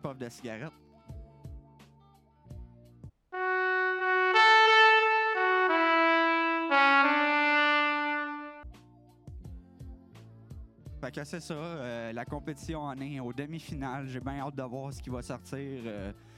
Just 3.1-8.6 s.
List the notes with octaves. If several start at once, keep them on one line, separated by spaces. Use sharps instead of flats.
F#4
F#4
A4
A4
A4
F#4
E4
C#4
D4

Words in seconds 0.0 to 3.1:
puff de cigarette.